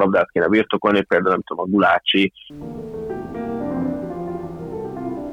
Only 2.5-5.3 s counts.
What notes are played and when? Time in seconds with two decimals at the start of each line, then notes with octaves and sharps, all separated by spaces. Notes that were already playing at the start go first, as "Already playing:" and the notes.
Already playing: D3
2.61 E2 A#3
2.77 E2 A3
2.94 E2 A3
3.10 C2 G4
3.27 C2
3.34 A#3
3.44 C2
3.60 F2 D4
3.71 C4
3.76 E3 D4
3.93 E3
4.02 G4
4.10 F3 F4
4.27 E2 F4
4.34 G4
4.43 E2
4.59 C2 A#4
4.72 C2 A4
4.85 G4
4.92 C3 F4
5.06 C3 E4
5.17 D4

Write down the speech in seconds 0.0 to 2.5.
labdát kéne birtokolni, például nem tudom, a Gulácsi